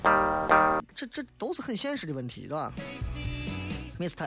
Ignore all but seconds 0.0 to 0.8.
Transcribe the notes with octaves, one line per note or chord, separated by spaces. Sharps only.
D#2 D#3 G3
D#2 D#3 G3